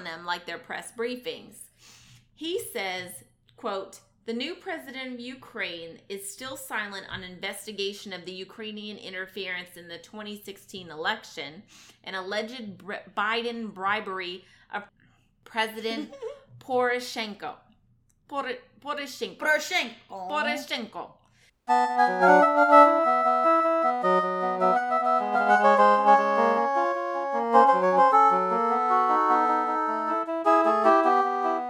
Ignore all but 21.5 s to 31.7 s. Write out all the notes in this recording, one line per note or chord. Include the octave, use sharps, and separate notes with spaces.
B3 A5
B3
G#5
F#3
F5
D4 F#5
D4 E5
F5
D4 E5
E4
B3
B3
E4
E4
B3
F#3 D#5
F#3
B3
B3 E5
B3 F#5
E5
B3 E5
G#3
G#3 F5
F#5
G#3
C#5
G#3 C5
C#4
C#5
G#3
A#3
C#4
F4
F4
C#4
A#3
C#4 C5
C5
F#3
C#5
C#4
C5
C#4 A4
F#3
A#3
B3
F#4
D#4
B3
D#4
D#4
A3
E4
E4
E4 G#4
A3 G#4
E4 G4
B3 G4
B3
E4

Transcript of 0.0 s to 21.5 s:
them like their press briefings. He says, quote, the new president of Ukraine is still silent on investigation of the Ukrainian interference in the 2016 election and alleged Biden bribery of President Poroshenko. Por- Poroshenko. Poroshenko. Poroshenko.